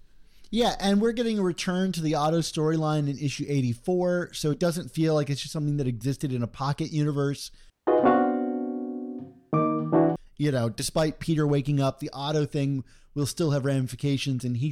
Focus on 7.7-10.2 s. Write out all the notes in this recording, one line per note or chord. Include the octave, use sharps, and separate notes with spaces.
D#4 F4 F#4 G#4 B4 D#5
B3 C4 D4 F#4 F5
D#3 A#3 D6
E3 D4 E4 F#4